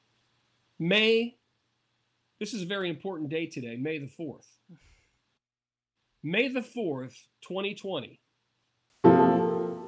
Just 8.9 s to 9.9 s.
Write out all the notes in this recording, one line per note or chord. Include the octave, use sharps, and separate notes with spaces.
C3 F3 A#3 A4
A4